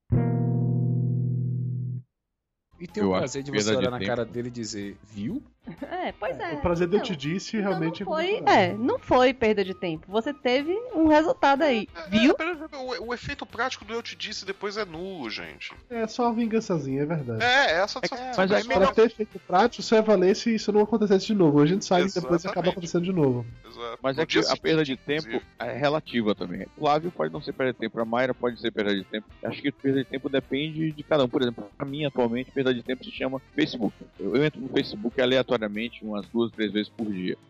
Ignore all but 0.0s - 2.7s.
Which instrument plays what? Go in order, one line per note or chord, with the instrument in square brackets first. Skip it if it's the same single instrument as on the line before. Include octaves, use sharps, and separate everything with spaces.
[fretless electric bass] B2 E3 A#3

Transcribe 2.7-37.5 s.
E tem Eu o prazer de você de olhar na tempo. cara dele e dizer, viu? É, pois é. O prazer de eu te disse então realmente não foi, incomparável. é, não foi perda de tempo. Você teve um resultado aí, viu? É, o, o efeito prático do eu te disse depois é nulo, gente. É só uma vingançazinha, é verdade. É, é a satisfação mas é pessoal. Para ter feito prático, só ia valer se isso não acontecesse de novo. A gente sabe que depois acaba acontecendo de novo. Exato. Mas No é que a perda de tempo inclusive. é relativa também. Flávio pode não ser perda de tempo, a Mayra pode ser perda de tempo. Acho que perda de tempo depende de cada um. Por exemplo, pra mim atualmente, perda de tempo se chama Facebook. Eu, eu entro no Facebook aleatoriamente umas duas, três vezes por dia.